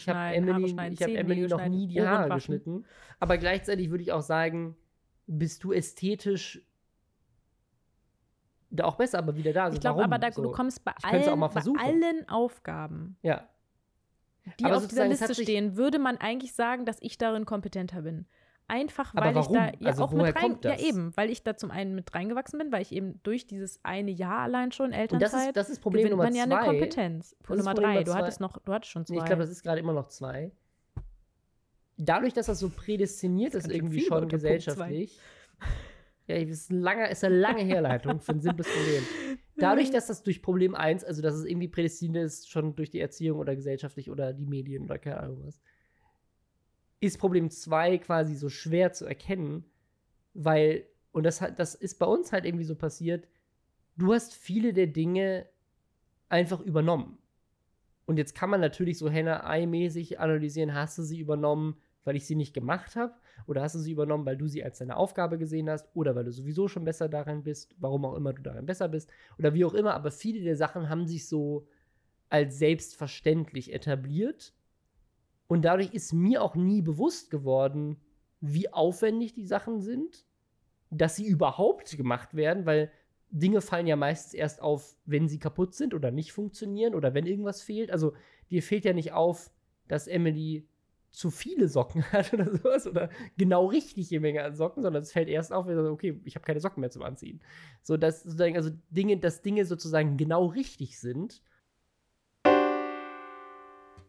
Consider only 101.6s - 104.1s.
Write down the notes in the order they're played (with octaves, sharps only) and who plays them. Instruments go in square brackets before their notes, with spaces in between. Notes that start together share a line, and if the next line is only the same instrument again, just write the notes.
[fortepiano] D4 F#4 G4 C5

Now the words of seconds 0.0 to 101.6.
Ich habe Emily, ich hab Emily noch nie die Haare geschnitten. Aber gleichzeitig würde ich auch sagen, bist du ästhetisch auch besser, aber wieder da. Also ich glaube aber, da, so. du kommst bei allen, bei allen Aufgaben, ja. die aber auf dieser Liste stehen, würde man eigentlich sagen, dass ich darin kompetenter bin. Einfach weil ich da ja also auch mit rein, ja eben, weil ich da zum einen mit reingewachsen bin, weil ich eben durch dieses eine Jahr allein schon Elternzeit, Und das ist, das ist Problem Nummer man ja eine Kompetenz. Das Nummer drei, du hattest noch, du hattest schon zwei. Nee, ich glaube, das ist gerade immer noch zwei. Dadurch, dass das so prädestiniert das ist irgendwie schon gesellschaftlich. Ja, ist, ein langer, ist eine lange Herleitung für ein simples Problem. Dadurch, dass das durch Problem 1, also dass es irgendwie prädestiniert ist, schon durch die Erziehung oder gesellschaftlich oder die Medien oder keine Ahnung was, ist Problem 2 quasi so schwer zu erkennen, weil, und das, das ist bei uns halt irgendwie so passiert, du hast viele der Dinge einfach übernommen. Und jetzt kann man natürlich so Henne-Ei-mäßig analysieren, hast du sie übernommen, weil ich sie nicht gemacht habe? Oder hast du sie übernommen, weil du sie als deine Aufgabe gesehen hast? Oder weil du sowieso schon besser darin bist? Warum auch immer du darin besser bist? Oder wie auch immer. Aber viele der Sachen haben sich so als selbstverständlich etabliert. Und dadurch ist mir auch nie bewusst geworden, wie aufwendig die Sachen sind, dass sie überhaupt gemacht werden, weil Dinge fallen ja meistens erst auf, wenn sie kaputt sind oder nicht funktionieren oder wenn irgendwas fehlt. Also dir fehlt ja nicht auf, dass Emily zu viele Socken hat oder sowas oder genau richtige Menge an Socken, sondern es fällt erst auf, wenn du okay, ich habe keine Socken mehr zum Anziehen. So dass sozusagen also Dinge, dass Dinge sozusagen genau richtig sind